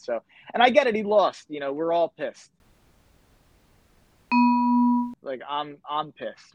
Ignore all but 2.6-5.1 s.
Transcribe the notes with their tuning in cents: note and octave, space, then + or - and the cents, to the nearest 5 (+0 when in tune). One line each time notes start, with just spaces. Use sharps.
B3 -25